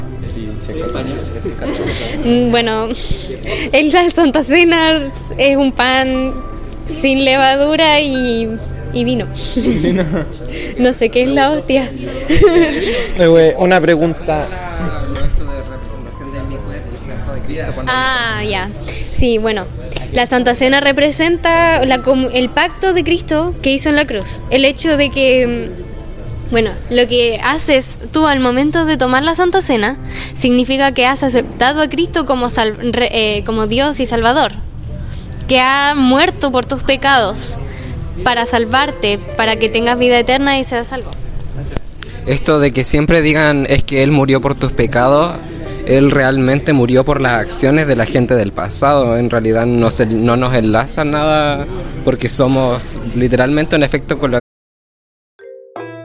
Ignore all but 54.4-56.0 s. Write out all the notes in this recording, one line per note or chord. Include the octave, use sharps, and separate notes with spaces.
G4 A#4 C5
A#2 E4 F4 G4 B4